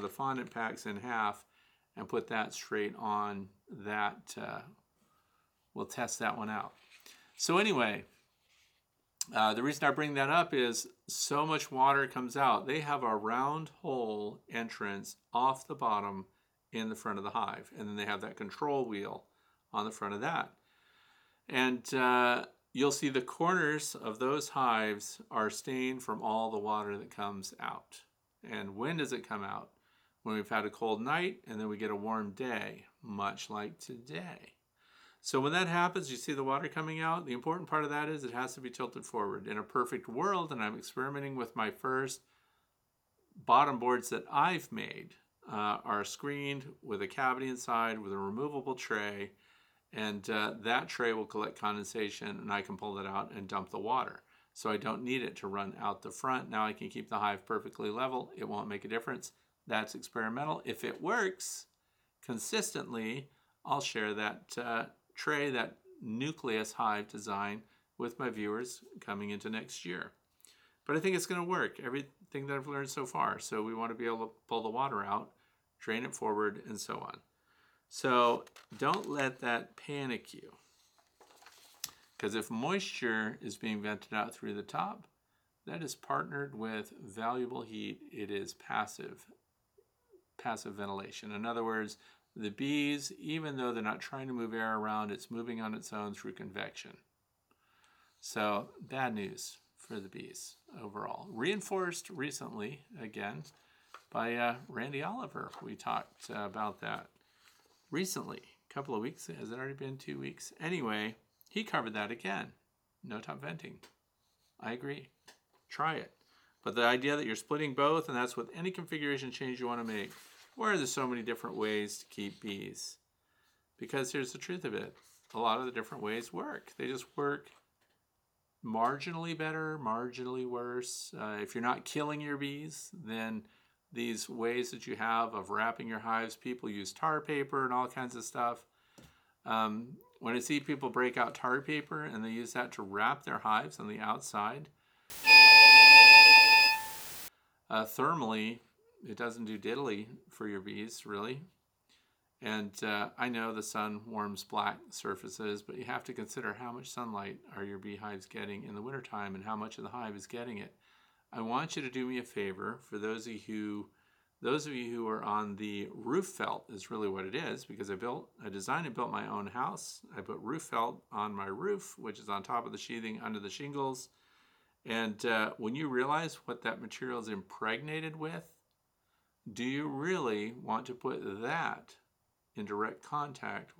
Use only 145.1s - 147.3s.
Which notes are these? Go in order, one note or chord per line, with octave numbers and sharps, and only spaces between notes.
A5 D#7